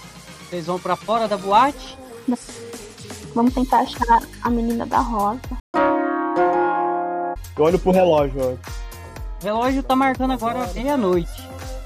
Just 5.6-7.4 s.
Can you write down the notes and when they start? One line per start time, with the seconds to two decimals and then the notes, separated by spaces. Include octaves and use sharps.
5.74 C#4 D#4 F4
6.36 F3 F4
6.53 G#5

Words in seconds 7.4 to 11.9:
Eu olho pro relógio, ó. O relógio tá marcando agora meia-noite.